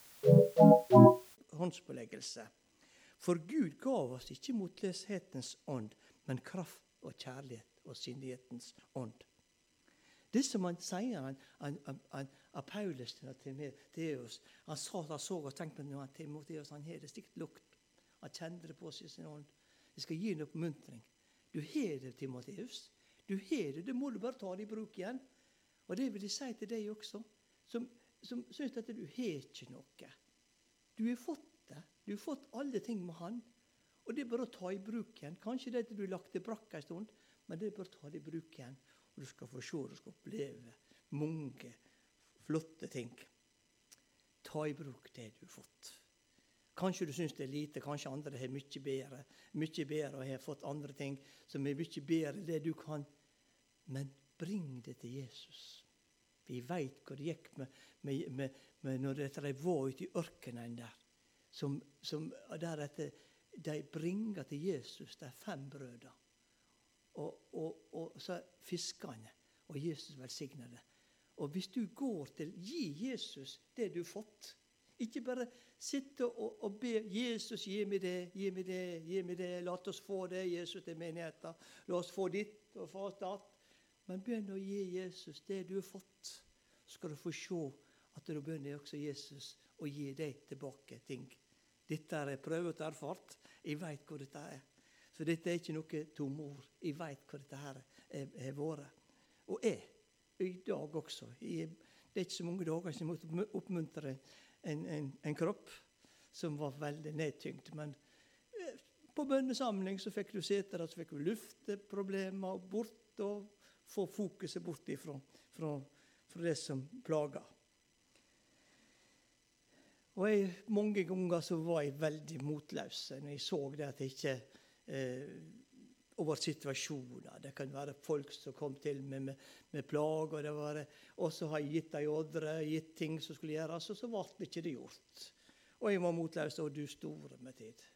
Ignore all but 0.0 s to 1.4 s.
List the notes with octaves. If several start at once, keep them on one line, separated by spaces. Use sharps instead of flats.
C#3 E3 G3
E3 G#3 C#4
B2 G#3 C4 E4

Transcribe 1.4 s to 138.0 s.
håndspåleggelse. For Gud gav oss ikke motløshetens ånd, men kraft og kjærlighet og syndighetens ånd. Det som han sier, han Paulus til Timoteus Han sa han så og tenkte på at Timoteus han har det stygt lukt. Han kjente det på seg sin ånd. Jeg skal gi en oppmuntring. Du har det, Timoteus. Du har det, det må du bare ta det i bruk igjen. Og det vil jeg si til deg også, som, som syns at du har ikke noe. Du har fått det. Du har fått alle ting med Han. Og det er bare å ta i bruk igjen. Kanskje det er du har lagt det brakk en stund, men det er bare å ta det i bruk igjen. Og du skal få se, du skal oppleve mange flotte ting. Ta i bruk det du har fått. Kanskje du syns det er lite, kanskje andre har mye bedre, mye bedre og har fått andre ting som er mye bedre enn det du kan. Men bring det til Jesus. Vi veit hvor det gikk med, med, med, med når de var ute i ørkenen der. Som, som deretter de bringer til Jesus de fem brødene. Og, og, og så fiskene. og Jesus velsigner det. Og hvis du går til Gi Jesus det du har fått. Ikke bare sitte og, og, be 'Jesus, gi meg det, gi meg det, gi meg det'. La oss få det, Jesus, til menigheten. La oss få ditt og få datt. Men begynn å gi Jesus det du har fått. Så skal du få se at da begynner også Jesus å gi deg tilbake ting. Dette er prøvet og erfart. Jeg veit hvor dette er. Så dette er ikke noe tomme ord. Jeg veit hvor dette her har vært. Og er i dag også. Jeg, det er ikke så mange dager siden jeg måtte oppmuntre en, en, en, kropp som var veldig nedtyngt. Men eh, på bønnesamling så fikk du sitte der, så fikk du lufteproblemer bort og få fokuset bort ifra, fra, fra det som plager. Og jeg, Mange ganger så var jeg veldig motløs når jeg så det at jeg ikke eh, over situasjoner. Det kan være folk som kom til meg med, med plager. Og så har jeg gitt dem ordre, gitt ting som skulle gjøres, og så ble ikke det gjort. Og jeg var motløs. Og du store med tid.